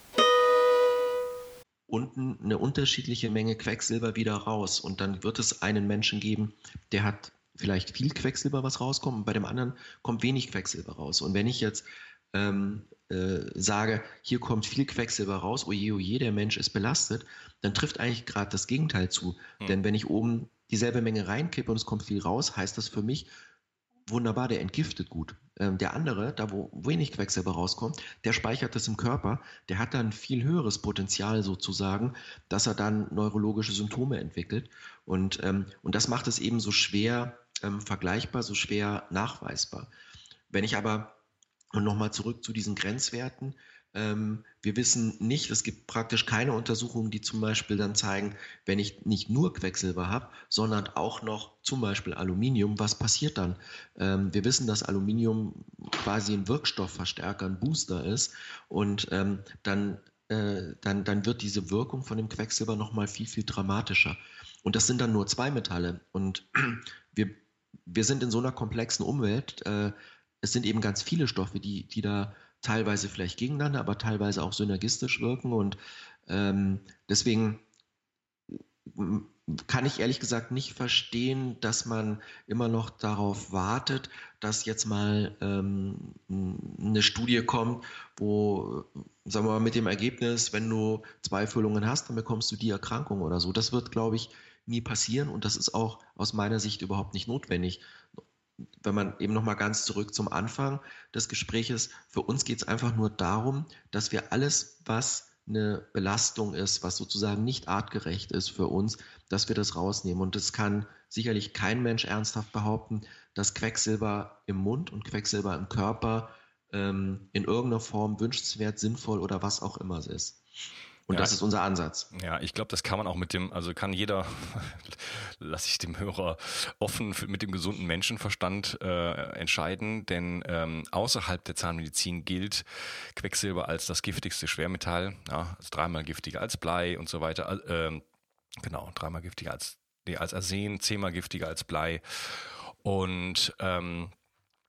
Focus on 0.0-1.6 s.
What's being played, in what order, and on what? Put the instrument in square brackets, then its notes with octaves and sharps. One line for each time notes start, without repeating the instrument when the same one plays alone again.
[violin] B4 [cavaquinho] D#5